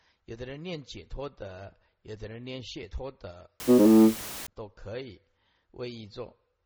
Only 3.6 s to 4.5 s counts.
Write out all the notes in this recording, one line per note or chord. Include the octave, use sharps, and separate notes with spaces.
B2
G#2
A2